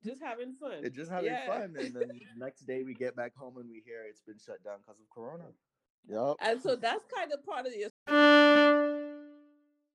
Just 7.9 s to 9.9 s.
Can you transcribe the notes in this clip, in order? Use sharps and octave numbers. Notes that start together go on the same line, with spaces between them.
D4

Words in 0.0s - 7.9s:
Just having fun. it just having Yeah. fun, and then the next day we get back home and we hear it's been shut down because of Corona. Yep. And so that's kind of part of your